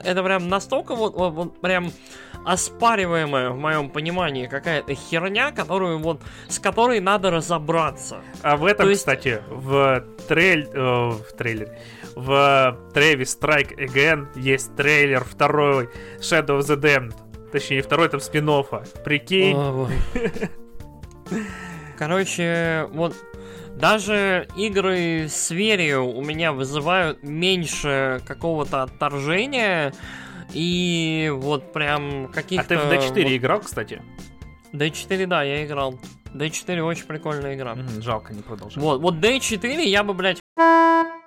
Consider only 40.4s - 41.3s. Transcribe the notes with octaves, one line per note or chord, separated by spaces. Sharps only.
E4